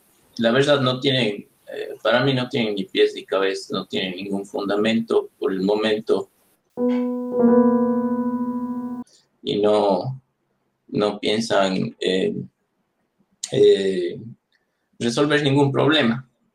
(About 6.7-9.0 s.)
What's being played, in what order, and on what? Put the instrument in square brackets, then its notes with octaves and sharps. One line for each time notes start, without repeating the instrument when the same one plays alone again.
[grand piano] B3
B3
A#3
B3